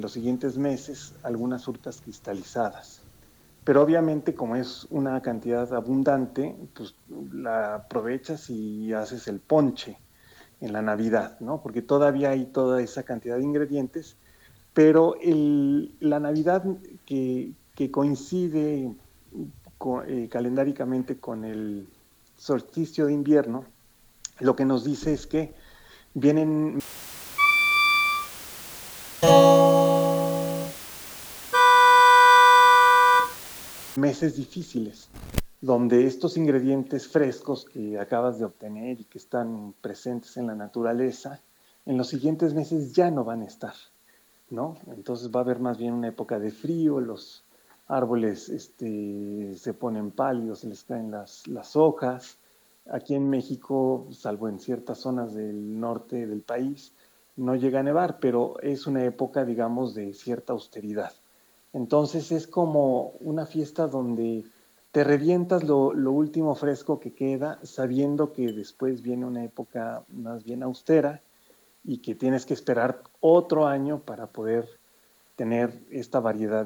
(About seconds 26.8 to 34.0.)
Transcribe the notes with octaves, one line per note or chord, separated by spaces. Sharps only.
D6
E3 C#4
B4 D6 G6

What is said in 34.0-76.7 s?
meses difíciles, donde estos ingredientes frescos que acabas de obtener y que están presentes en la naturaleza, en los siguientes meses ya no van a estar, ¿no? Entonces va a haber más bien una época de frío, los árboles este, se ponen pálidos, se les caen las, las hojas. Aquí en México, salvo en ciertas zonas del norte del país, no llega a nevar, pero es una época, digamos, de cierta austeridad. Entonces es como una fiesta donde te revientas lo, lo, último fresco que queda, sabiendo que después viene una época más bien austera y que tienes que esperar otro año para poder tener esta variedad